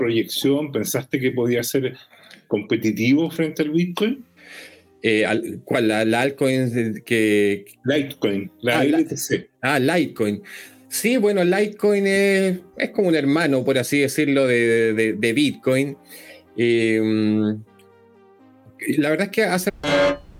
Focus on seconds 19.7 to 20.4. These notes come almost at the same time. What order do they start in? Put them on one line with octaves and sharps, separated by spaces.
D3 F#2 F3